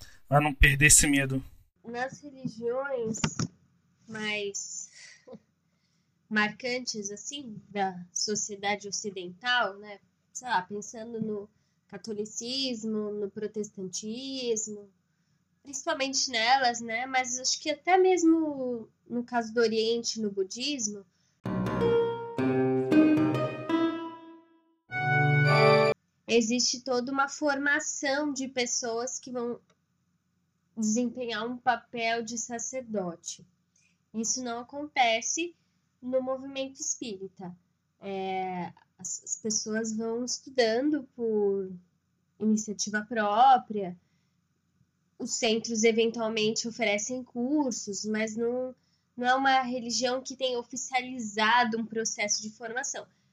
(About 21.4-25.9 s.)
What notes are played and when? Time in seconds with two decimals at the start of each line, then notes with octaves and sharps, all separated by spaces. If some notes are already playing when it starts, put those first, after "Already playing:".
21.46 B1
21.66 B1
21.81 A#4
22.38 C3
22.92 D#4
23.17 C3
23.34 D#5
23.69 E4
24.91 B2 D3 F#5
25.46 A3 G4 D5 D7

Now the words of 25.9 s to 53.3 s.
existe toda uma formação de pessoas que vão desempenhar um papel de sacerdote. Isso não acontece no movimento espírita. É, as, as pessoas vão estudando por iniciativa própria. Os centros eventualmente oferecem cursos, mas não não é uma religião que tem oficializado um processo de formação.